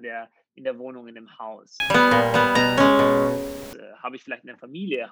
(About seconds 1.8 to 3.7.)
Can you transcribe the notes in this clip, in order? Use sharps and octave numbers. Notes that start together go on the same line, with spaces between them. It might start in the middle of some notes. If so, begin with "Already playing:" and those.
Already playing: G#5
G3 B3
A#2
G3 B3
B2 A#5
G#3 C#4
B2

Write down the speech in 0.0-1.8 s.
der, in der Wohnung, in dem Haus?